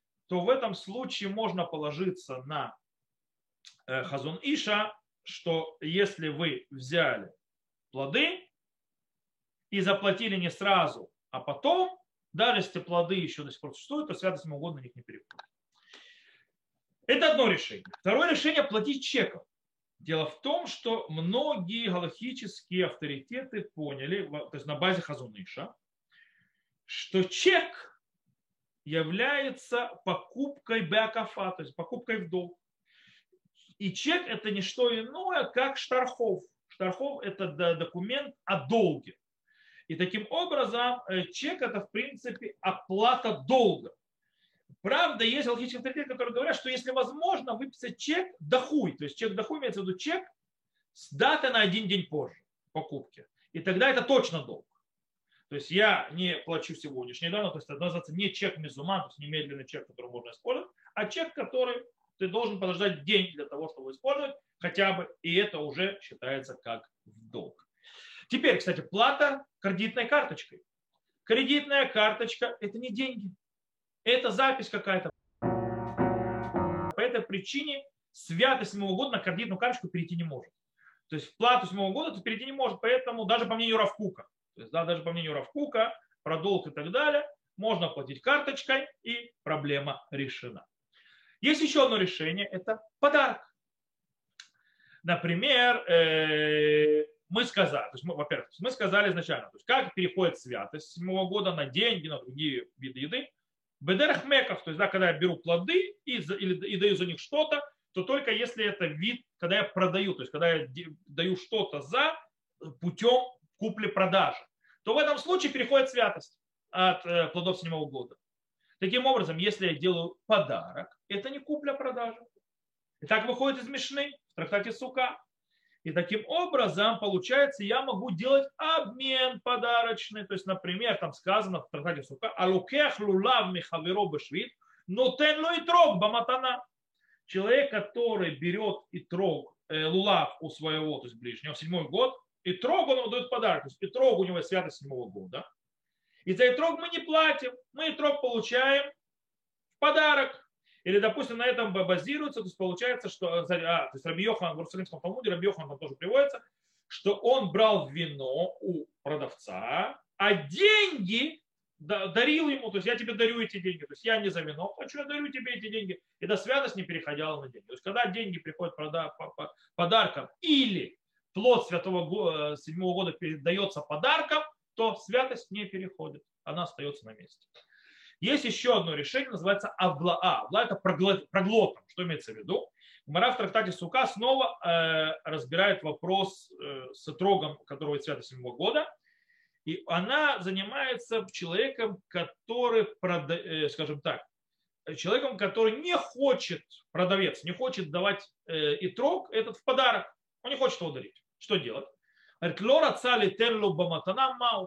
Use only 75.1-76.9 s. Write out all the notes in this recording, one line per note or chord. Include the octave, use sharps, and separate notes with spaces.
C2 A#2 F#3
C2 A#2 F#3
G#1 F#2 F3